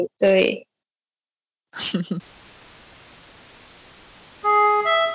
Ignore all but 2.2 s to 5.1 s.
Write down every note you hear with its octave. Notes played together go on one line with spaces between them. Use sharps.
G#4
E5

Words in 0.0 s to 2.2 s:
对，